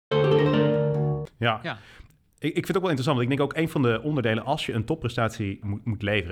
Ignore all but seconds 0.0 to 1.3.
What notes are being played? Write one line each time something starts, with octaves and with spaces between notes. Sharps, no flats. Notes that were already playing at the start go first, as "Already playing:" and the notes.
D2 A4 C5
G4
D3 A4
A#4
C5
A3 A#4 D5
D2
D2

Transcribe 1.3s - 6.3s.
ja. ja ik, ik vind het ook wel interessant. Want ik denk ook een van de onderdelen als je een topprestatie moet, moet leveren.